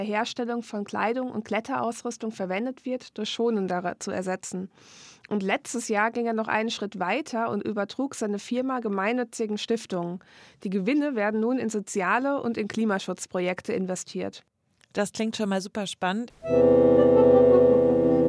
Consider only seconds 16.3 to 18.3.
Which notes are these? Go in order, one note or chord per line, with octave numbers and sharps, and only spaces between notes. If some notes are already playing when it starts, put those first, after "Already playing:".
E2 C3 E3 E5
D5
A4
G4
F#4
A3
B3
C4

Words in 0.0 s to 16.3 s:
Herstellung von Kleidung und Kletterausrüstung verwendet wird, durch schonendere zu ersetzen. Und letztes Jahr ging er noch einen Schritt weiter und übertrug seine Firma gemeinnützigen Stiftungen. Die Gewinne werden nun in soziale und in Klimaschutzprojekte investiert. Das klingt schon mal super spannend.